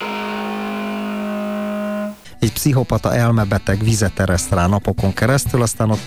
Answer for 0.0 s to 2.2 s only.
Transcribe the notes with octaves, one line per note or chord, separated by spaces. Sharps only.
G#3 A#4